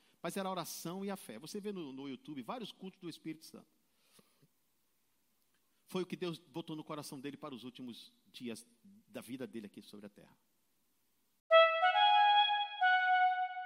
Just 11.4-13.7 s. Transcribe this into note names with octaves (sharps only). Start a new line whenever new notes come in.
E5
F#5
G#5
F#5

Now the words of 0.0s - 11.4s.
Mas era a oração e a fé. Você vê no, YouTube vários cultos do Espírito Santo. Foi o que Deus botou no coração dele para os últimos dias da vida dele aqui sobre a terra.